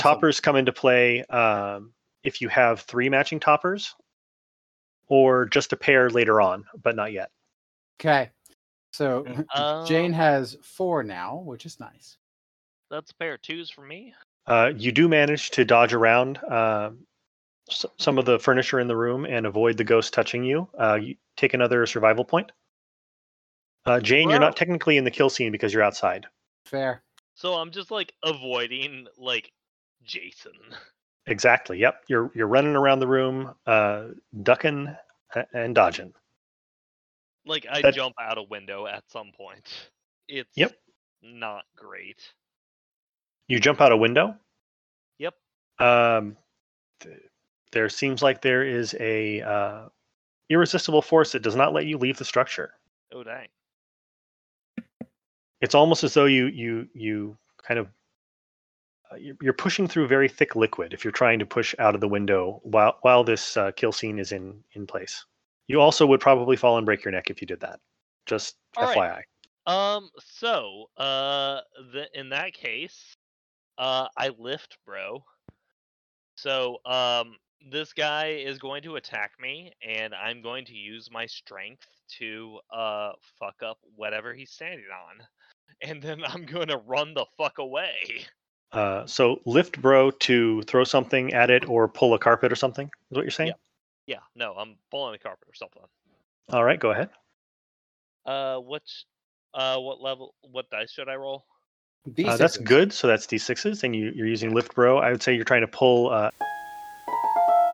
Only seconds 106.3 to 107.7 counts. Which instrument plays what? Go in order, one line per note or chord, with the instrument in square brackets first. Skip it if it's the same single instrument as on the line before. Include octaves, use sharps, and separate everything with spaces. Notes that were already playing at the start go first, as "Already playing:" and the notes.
[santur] G#5
A#5 B5
A5
F5
E5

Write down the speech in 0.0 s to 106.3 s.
toppers come into play um, if you have three matching toppers, or just a pair later on, but not yet. Okay. So Jane Um, has four now, which is nice. That's a pair of twos for me. Uh, you do manage to dodge around uh, s- some of the furniture in the room and avoid the ghost touching you. Uh, you take another survival point. Uh, Jane, you're not technically in the kill scene because you're outside. Fair. So I'm just like avoiding like Jason. Exactly. Yep. You're you're running around the room, uh, ducking a- and dodging. Like I That- jump out a window at some point. It's Yep. not great. You jump out a window. Yep. Um, th- there seems like there is a uh, irresistible force that does not let you leave the structure. Oh dang. It's almost as though you you you kind of uh, you're you're pushing through very thick liquid if you're trying to push out of the window while while this uh, kill scene is in in place. You also would probably fall and break your neck if you did that. Just All right. FYI. Um. So, uh, the, in that case, uh, I lift, bro. So, um, this guy is going to attack me, and I'm going to use my strength to uh fuck up whatever he's standing on, and then I'm going to run the fuck away. Uh, so lift bro to throw something at it or pull a carpet or something. Is what you're saying? Yeah. yeah No, I'm pulling a carpet or something. All right, go ahead. Uh, what's uh, what level? What dice should I roll? These Uh, that's good. So that's d6s, and you, you're using lift bro. I would say you're trying to pull uh,